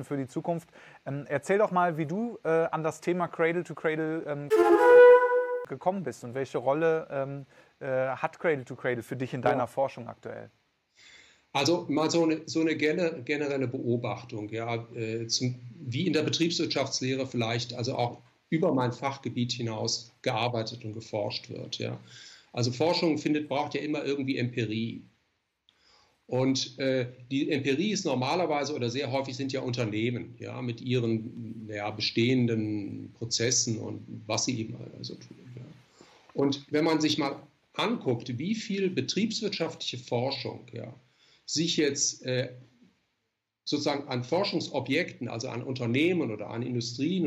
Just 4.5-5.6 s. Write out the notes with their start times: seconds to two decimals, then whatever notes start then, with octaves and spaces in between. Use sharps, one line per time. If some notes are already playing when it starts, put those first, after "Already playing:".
4.51 A4
4.57 F4
4.64 G#5
4.71 G#4
4.78 B4